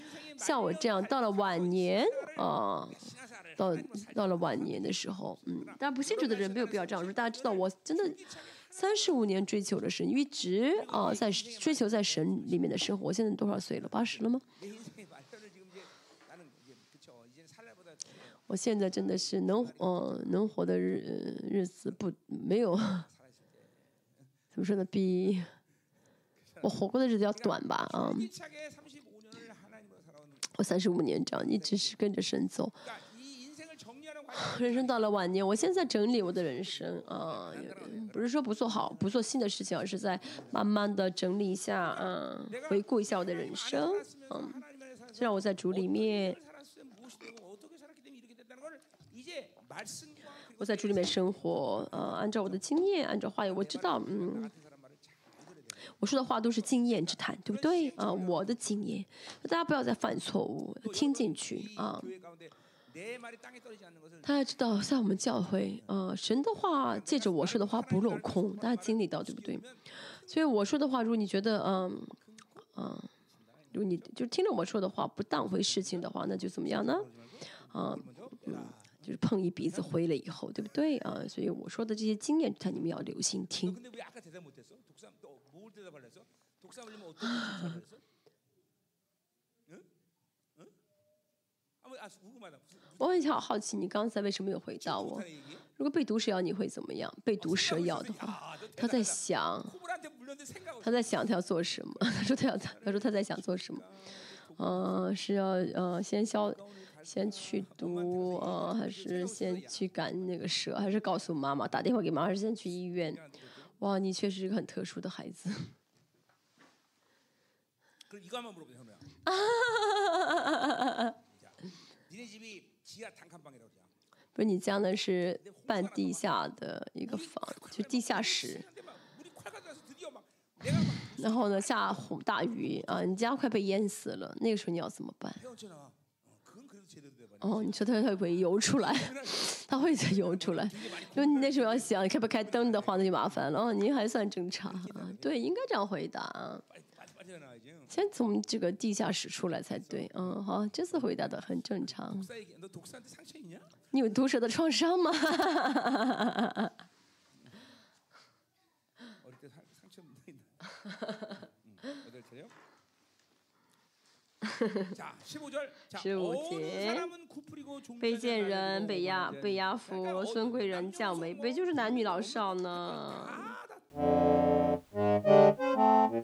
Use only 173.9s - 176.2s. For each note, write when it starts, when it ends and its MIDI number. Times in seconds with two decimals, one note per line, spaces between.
173.92 174.74 41
173.92 174.74 50
174.94 175.16 44
174.94 175.16 56
175.25 175.49 50
175.25 175.49 55
175.25 175.49 56
175.25 175.49 62
175.25 175.49 75
175.59 175.73 61
175.59 175.73 72
175.75 176.05 57
175.75 176.05 60
176.07 176.18 46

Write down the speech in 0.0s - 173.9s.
像我这样到了晚年啊，到到了晚年的时候，嗯，但不信主的人没有必要这样说。大家知道，我真的三十五年追求的神，一直啊在追求在神里面的生活。我现在多少岁了？八十了吗？我现在真的是能嗯能活的日日子不没有，怎么说呢？比我活过的日子要短吧啊。我三十五年这样一直是跟着神走，人生到了晚年，我现在整理我的人生啊，不是说不做好不做新的事情，而是在慢慢的整理一下，嗯，回顾一下我的人生，嗯，虽然我在主里面，我在主里面生活，呃，按照我的经验，按照话语，我知道，嗯。我说的话都是经验之谈，对不对啊？我的经验，大家不要再犯错误，听进去啊。大家知道，在我们教会啊，神的话借着我说的话不落空，大家经历到对不对？所以我说的话，如果你觉得嗯嗯，如果你就听了我说的话不当回事情的话，那就怎么样呢？啊嗯。就是碰一鼻子灰了以后对不对？啊所以我说的这些经验他你们要留心听。我很一好好奇你刚才为什么有回答我？如果被毒蛇咬你会怎么样？被毒蛇咬的话他在想他在想他要做什么？他说他要他说他在想做什么？嗯是要嗯先消先去读啊，还是先去赶那个蛇，还是告诉妈妈打电话给妈妈，还是先去医院？哇，你确实是个很特殊的孩子。不是你家呢是半地下的一个房，就地下室。然后呢，下大雨啊，你家快被淹死了，那个时候你要怎么办？哦你说他会不会游出来？他会再游出来因为你那时候要想开不开灯的话那就麻烦了。哦您还算正常啊。对应该这样回答。先从这个地下室出来才对。嗯好这次回答的很正常。你有毒蛇的创伤吗？十五节，被贱人被压被压服，孙贵人降卑，就是男女老少呢，